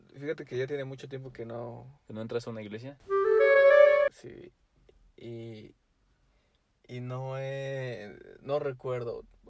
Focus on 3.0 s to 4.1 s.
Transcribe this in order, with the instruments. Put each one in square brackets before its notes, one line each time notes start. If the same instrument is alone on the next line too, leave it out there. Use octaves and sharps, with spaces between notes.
[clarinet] G4
A4
C#5
C#5
D5
C#5